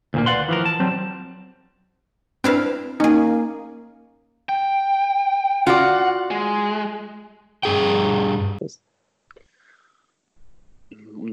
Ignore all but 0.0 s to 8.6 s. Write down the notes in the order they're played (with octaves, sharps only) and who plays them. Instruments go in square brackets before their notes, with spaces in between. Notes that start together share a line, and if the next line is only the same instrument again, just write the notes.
[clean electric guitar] D2 A#2 A#3
B4 D5 F5 F#5 C6
E3 F3 A#4
A5
F#3 G3 C4
[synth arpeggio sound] C4 B4 [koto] D4 E4 F5
[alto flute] A#3 [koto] C#4 G#4 [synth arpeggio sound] D#4
[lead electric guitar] G5
[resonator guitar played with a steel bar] F4 F#4 D5 [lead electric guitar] F#5
[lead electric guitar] G#3
[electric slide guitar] G2 G#4 G5